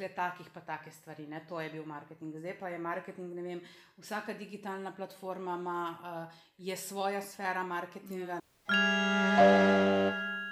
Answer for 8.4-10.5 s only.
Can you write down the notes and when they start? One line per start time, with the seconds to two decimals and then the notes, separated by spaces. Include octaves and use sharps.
8.69 G3 G#4 E5 F6 G#6 F7
9.38 G2 B4 D5 F5